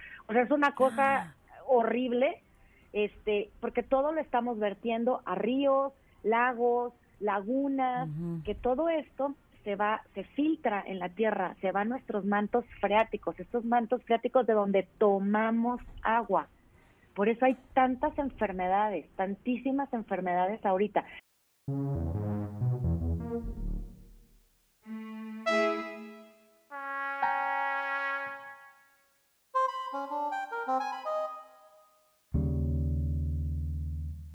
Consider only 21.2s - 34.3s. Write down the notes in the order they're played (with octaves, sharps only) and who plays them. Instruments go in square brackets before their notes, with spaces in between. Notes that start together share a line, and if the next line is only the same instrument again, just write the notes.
[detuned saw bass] C#3
E2
G#2
B2
E2
E2
A#3
F1
D1
[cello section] A3
[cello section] A3 E4 G#4 [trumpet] E5
[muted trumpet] C#4
[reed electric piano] G5 G#5 A#5
[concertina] C5
B5
C#4
D4
G5
A#4
C4
G#5
B5
D#5
[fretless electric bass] D#2 C#3 G3